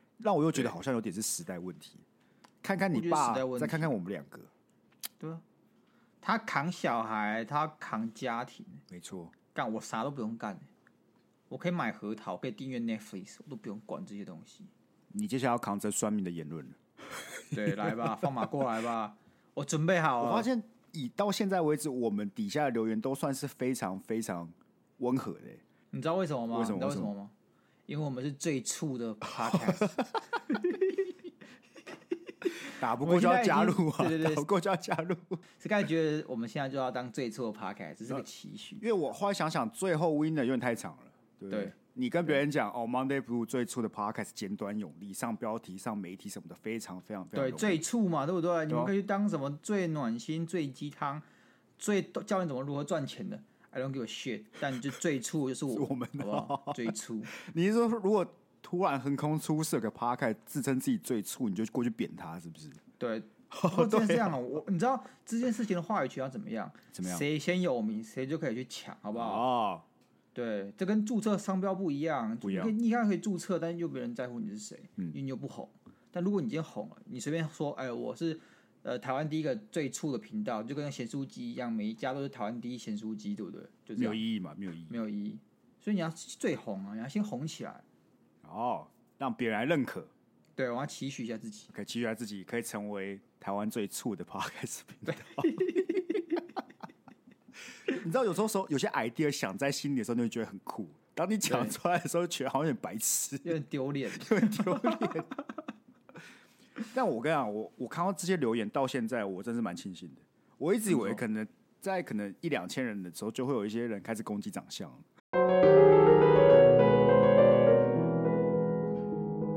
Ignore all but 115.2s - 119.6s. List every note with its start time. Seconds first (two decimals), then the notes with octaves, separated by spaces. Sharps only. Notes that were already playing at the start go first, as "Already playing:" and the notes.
115.33 F#3 C5
115.49 C#5
115.63 D#3 G4
115.77 G#4
115.92 F#3 A4
116.06 A#4
116.21 D#3 B4
116.36 C#5
116.50 B2 C#5
116.79 G#3 B4
117.08 G#3 C5
117.23 C#5
117.38 B2 D5
117.52 C#5
117.67 C4 A#4
117.96 E3
118.25 G#3 B4
118.54 E3
118.83 G#3
119.12 D#3
119.41 G#3 B4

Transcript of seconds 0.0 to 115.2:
让我又觉得好像有点是时代问题。看看你爸，再看看我们两个，对啊，他扛小孩，他扛家庭，没错。干我啥都不用干，我可以买核桃，可以订阅 Netflix，我都不用管这些东西。你接下来要扛着酸民的言论了，对，来吧， 放马过来吧，我准备好了。我发现以到现在为止，我们底下的留言都算是非常非常温和的。你知道为什么吗？为什么？你知道为什么吗？因为我们是最醋的 podcast，打不过就要加入啊！对对对，打不过就要加入。是刚才觉得我们现在就要当最粗的 podcast，这是个期许。因为我后来想想，最后 winner 有点太长了，对不对？对，你跟别人讲哦，Monday Blue 最初的 podcast 简短有力，上标题、上媒体什么的，非常非常非常对，最初嘛，对不对？你们可以当什么最暖心、最鸡汤、最教你怎么如何赚钱的。I don't give a shit，但就最初就是我， 我们的好不好？最初，你是说如果 突然横空出世个 Podcast 自称自己最初，你就过去扁他，是不是？对， 或者这样了。我你知道这件事情的话语权要怎么样？怎么样？谁先有名，谁就可以去抢，好不好？哦，对，这跟注册商标不一样。不一样。你看可以注册，但是又没人在乎你是谁，嗯，因为你又不红。但如果你今天红了，你随便说，哎，我是。呃，台湾第一个最粗的频道，就跟咸酥鸡一样，每一家都是台湾第一咸酥鸡，对不对？就没有意义嘛，没有意义，没有意义。所以你要最红啊，你要先红起来，哦，让别人来认可。对，我要期许一下自己，可以期许一下自己，可以成为台湾最粗的 podcast 频道。你知道，有时候说有些 idea 想在心里的时候，你会觉得很酷；当你讲出来的时候，觉得好像有点白痴，有点丢脸， 有点丢脸。但我跟你讲，我我看到这些留言到现在，我真是蛮庆幸的。我一直以为可能在可能一两千人的时候，就会有一些人开始攻击长相。